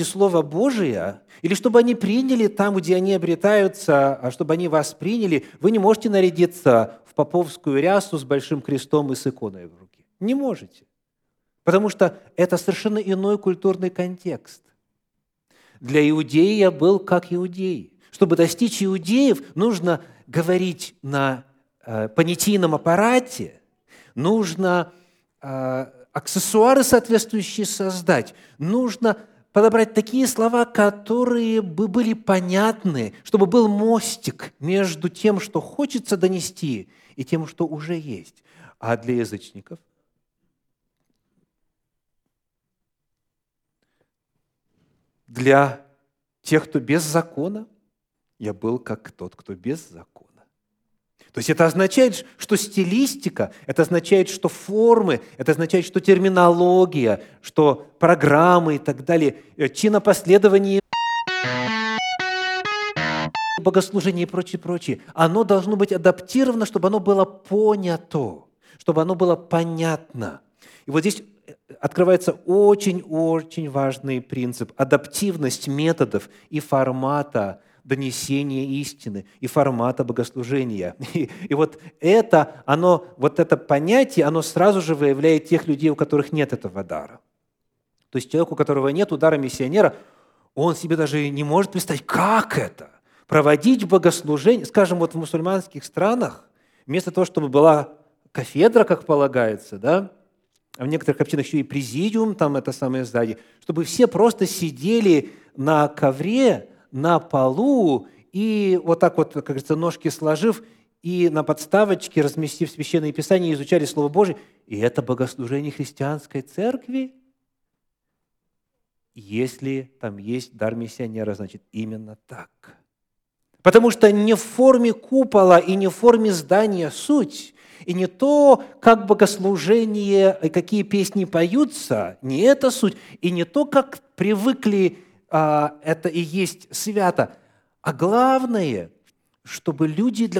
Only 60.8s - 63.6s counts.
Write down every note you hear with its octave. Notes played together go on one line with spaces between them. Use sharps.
A#5
F#4
B2
A3
F#5
F#4
G#4
D#2
A5